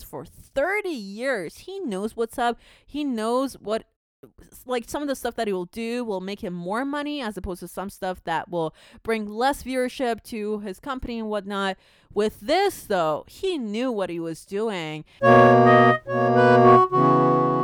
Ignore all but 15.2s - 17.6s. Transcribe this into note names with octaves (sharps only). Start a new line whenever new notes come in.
B2 A#3 C#5
D#5
B2 A#3 C#5
B4
F#4
C#3 E3 B3 F#4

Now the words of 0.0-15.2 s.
for 30 years. He knows what's up. He knows what like some of the stuff that he will do will make him more money as opposed to some stuff that will bring less viewership to his company and whatnot with this though he knew what he was doing